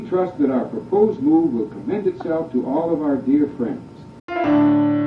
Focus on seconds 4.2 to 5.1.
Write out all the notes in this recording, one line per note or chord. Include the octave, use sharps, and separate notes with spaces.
F4
E4
A2 D3 D4